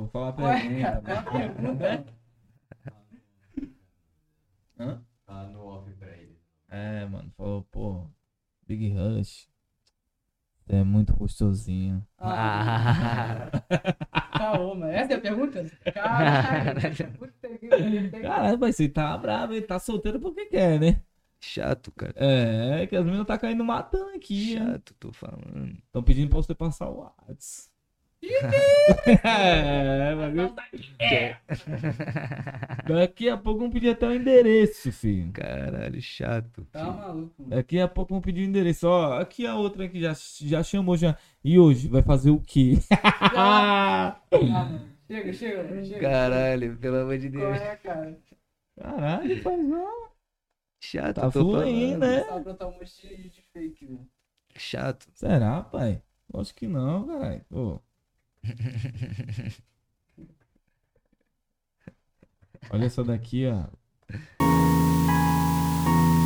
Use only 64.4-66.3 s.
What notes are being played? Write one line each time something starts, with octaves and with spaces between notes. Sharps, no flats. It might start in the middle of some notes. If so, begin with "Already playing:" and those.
Already playing: E2 C#3 E3 A#3 C#4 A#5 C#6
G#5 B5
E2 C#3 E3 B3 A#5 C#6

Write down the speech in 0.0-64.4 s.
Vou falar a Ué, pergunta. a pergunta? Hã? Tá no off pra ele. É, mano, falou, pô, Big Rush. Você é muito gostosinho. Ah, caô, mano. Essa é a pergunta? Caralho. Mas você tá bravo, ele tá solteiro porque quer, né? Chato, cara. É, é que as meninas tá caindo matando aqui, né? Chato, tô falando. Estão pedindo pra você passar o WhatsApp. É, bagulho. Daqui a pouco vão pedir até o endereço, filho. Caralho, chato. Tá maluco, mano. Daqui a pouco vão pedir o endereço. Ó, aqui a outra que já, já chamou já. E hoje vai fazer o quê? Ah. Chega, chega, chega. Caralho, pelo amor de Qual Deus. é, cara? Caralho, faz não. Chato, Tá tô fluindo, falando. né? Um monte de, fake, velho. Chato. Será, pai? Acho que não, caralho. Ô. Olha essa daqui, ó.